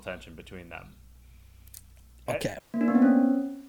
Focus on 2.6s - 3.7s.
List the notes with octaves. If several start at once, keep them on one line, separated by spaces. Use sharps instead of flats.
A#3
D4
B3
C4
C#4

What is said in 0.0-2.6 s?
tension between them." Okay.